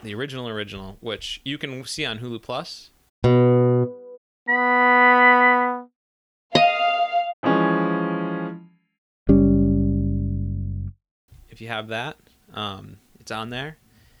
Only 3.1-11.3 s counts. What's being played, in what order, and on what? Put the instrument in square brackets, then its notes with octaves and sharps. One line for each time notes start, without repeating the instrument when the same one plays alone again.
[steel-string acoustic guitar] B2
[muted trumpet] B3 [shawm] B5
[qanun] D#5 [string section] F5
[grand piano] E3 F3 G#3 C#4
[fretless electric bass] F#1 G3 C#4